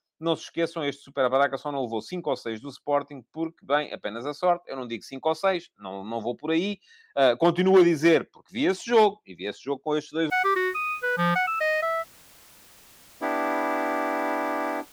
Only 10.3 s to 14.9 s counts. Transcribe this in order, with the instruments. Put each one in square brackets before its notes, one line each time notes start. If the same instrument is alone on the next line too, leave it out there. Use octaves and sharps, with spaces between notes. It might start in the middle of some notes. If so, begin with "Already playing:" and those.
[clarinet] F#5
G4
F#4
D#6
B4
F3
F#5
E6
D#5
E5
[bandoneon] B3 D4 E4 G4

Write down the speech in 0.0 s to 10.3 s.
não se esqueçam, este Super Braga só não levou 5 ou 6 do Sporting, porque, bem, apenas a sorte. Eu não digo 5 ou 6, não, não vou por aí. Uh, continuo a dizer, porque vi esse jogo, e vi esse jogo com estes dois